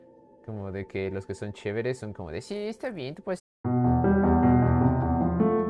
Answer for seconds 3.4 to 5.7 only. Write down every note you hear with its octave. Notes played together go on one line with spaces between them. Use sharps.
B2
E2
G3
E2
B2
E2
C3
E2
F3
A3